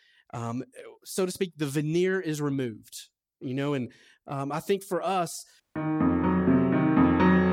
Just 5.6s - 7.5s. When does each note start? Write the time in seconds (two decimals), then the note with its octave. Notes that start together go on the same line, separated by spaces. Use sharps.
5.76 D#3
6.00 F2
6.24 F#3
6.47 C3
6.72 D#3
6.97 F2
7.20 F#3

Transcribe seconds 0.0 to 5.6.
um, so to speak, the veneer is removed. You know, and um, I think for us,